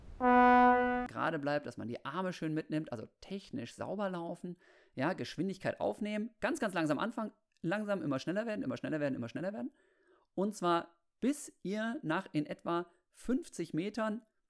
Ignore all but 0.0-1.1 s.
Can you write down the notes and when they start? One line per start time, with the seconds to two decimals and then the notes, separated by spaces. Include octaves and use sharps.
0.22 B3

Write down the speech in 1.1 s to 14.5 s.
gerade bleibt, dass man die Arme schön mitnimmt, also technisch sauber laufen, ja, Geschwindigkeit aufnehmen, ganz, ganz langsam anfangen, langsam immer schneller werden, immer schneller werden, immer schneller werden. Und zwar bis ihr nach in etwa 50 Metern